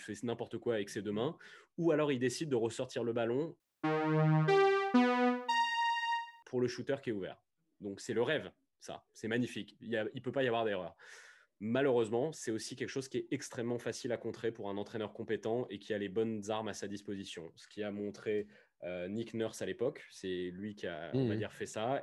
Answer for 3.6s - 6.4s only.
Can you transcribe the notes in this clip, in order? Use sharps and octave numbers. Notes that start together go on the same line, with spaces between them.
D#3
G4
B3
A#5